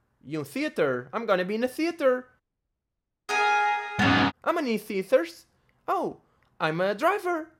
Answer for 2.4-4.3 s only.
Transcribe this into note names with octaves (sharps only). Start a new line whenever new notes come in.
G#4 A#4 G#5
G#2 F#3 B3 C#4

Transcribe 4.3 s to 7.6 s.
I'm in theaters. Oh, I'm a driver.